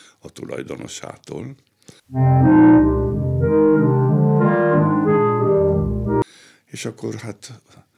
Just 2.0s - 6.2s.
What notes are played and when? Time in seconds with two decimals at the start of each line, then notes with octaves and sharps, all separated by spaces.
2.08 F2 C3 G3 C4
2.41 A#2 F3 G#3 D#4
2.75 C2 A#2 G#3 D4 G4
3.07 F2 C3 D#3
3.40 D#3 G#3 D#4 A#4
3.74 C3 D#3 G#3 D4 G4
4.06 D3 F3 G#3
4.39 D#3 G3 A#3 F4 A#4
4.72 G#2 D#3 G#3 D4
5.05 A#2 G#3 D4 G#4
5.39 F2 D#3 G3 D4 G4
5.71 C2 A#2 G#3
6.05 A#2 G#3 D#4 G4 A#4